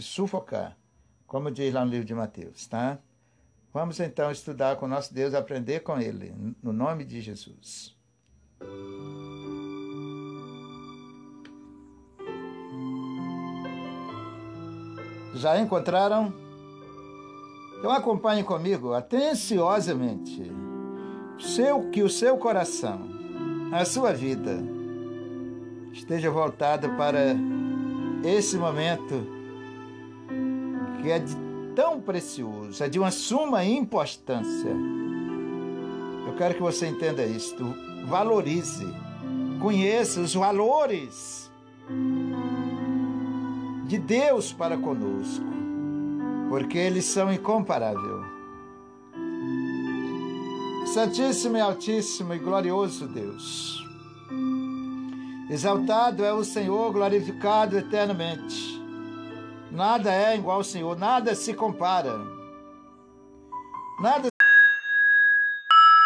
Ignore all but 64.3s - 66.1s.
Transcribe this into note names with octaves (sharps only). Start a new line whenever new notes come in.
G#6
E6